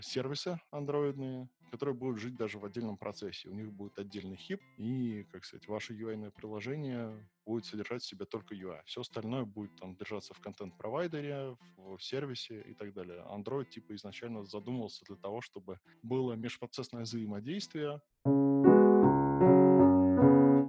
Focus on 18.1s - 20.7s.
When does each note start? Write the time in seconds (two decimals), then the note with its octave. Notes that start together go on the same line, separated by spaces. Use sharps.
18.25 C#3
18.64 G#3 B3 F#4
19.02 C#2
19.41 F#3
19.46 C#3
19.79 F#2
20.17 C#3 B3